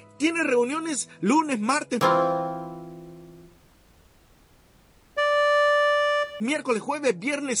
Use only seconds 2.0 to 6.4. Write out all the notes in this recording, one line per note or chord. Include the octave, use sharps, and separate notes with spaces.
E3 C4 F4
D5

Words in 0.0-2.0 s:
Tiene reuniones lunes, martes,